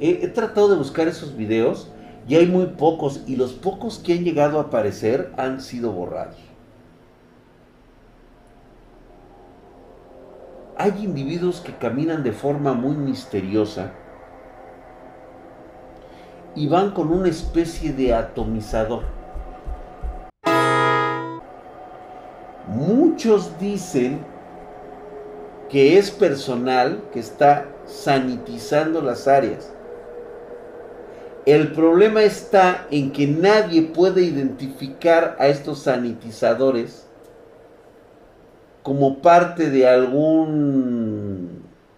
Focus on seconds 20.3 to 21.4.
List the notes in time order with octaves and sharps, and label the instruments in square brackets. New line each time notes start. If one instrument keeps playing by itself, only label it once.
[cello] C3 A#4 [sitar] E4 [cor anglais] G#4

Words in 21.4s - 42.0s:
Muchos dicen que es personal que está sanitizando las áreas. El problema está en que nadie puede identificar a estos sanitizadores como parte de algún